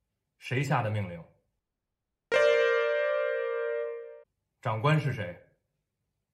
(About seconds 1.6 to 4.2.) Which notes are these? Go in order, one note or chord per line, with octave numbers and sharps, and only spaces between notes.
A#4 C5 D5